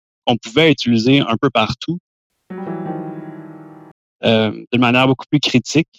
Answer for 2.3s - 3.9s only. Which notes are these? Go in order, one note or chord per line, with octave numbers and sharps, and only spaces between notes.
F#3
G3
E3 F#3
D#3 F3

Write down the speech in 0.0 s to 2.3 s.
qu'on pouvait utiliser un peu partout.